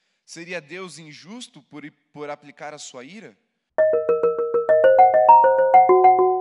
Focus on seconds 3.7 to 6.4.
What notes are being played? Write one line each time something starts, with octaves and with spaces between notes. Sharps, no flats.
D#5
A#4
A#4
A#4
A#4
A#4
D#5
C5
F#5
D#5
A#5
C5
C5
F#5
F#4
F#5
F#4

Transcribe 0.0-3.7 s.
Seria Deus injusto por, por aplicar a sua ira?